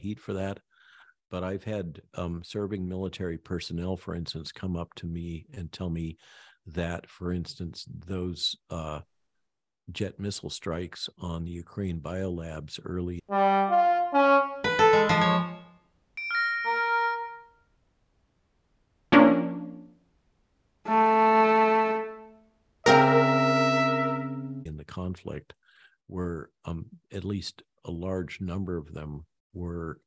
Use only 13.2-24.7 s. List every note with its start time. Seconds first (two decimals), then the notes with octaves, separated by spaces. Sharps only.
13.30 G3
13.70 F4
14.13 C#4
14.64 B4
14.79 A4
14.93 G#3
15.09 F3
15.21 C#5
16.17 D7
16.31 F6 A#6
16.66 A#4
19.12 F3 A#3 C#4 D4
20.88 A3
22.86 C#3 C4 A#4 D5 E5